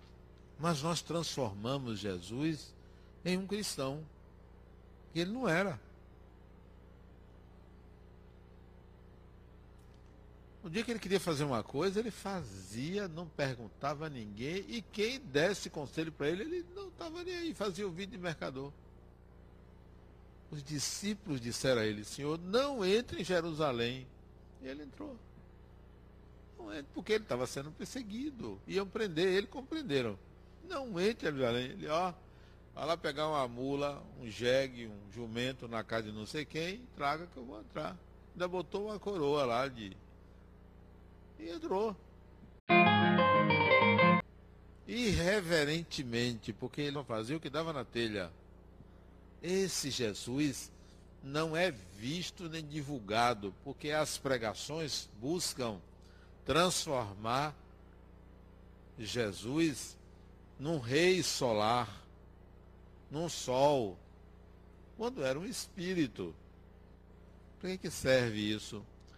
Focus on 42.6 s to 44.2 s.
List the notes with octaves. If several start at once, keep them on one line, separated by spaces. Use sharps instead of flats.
F3 G#3 F4
G#2 G#4
F3 G#3
G2 C5
D#3 G#3
G2 A#4
A#4
G3
C5
G#2 A#4
F3 G#3 C5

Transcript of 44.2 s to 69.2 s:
Irreverentemente, porque ele não fazia o que dava na telha. Esse Jesus não é visto nem divulgado, porque as pregações buscam transformar Jesus num rei solar, num sol, quando era um espírito. Para que, serve isso?